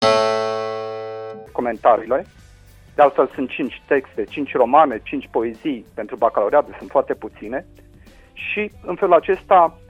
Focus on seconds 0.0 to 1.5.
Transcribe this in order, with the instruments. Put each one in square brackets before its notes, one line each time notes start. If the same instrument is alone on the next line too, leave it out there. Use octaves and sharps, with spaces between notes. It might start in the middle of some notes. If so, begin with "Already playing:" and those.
[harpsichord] A2 A3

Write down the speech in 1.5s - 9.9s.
comentariile, de altfel sunt cinci texte, cinci romane, cinci poezii pentru bacalaureat, sunt foarte puține, și în felul acesta